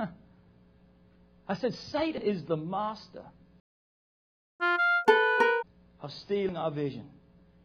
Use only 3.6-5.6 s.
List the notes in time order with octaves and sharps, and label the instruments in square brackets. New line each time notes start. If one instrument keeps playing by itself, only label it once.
[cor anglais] F4
F5
[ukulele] A4 [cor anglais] B4
[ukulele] A#4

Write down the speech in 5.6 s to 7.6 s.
of stealing our vision,